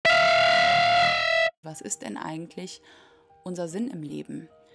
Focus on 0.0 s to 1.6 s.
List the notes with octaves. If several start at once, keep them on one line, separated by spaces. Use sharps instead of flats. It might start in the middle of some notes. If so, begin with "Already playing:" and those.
E5 F5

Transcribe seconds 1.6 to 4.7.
Was ist denn eigentlich unser Sinn im Leben?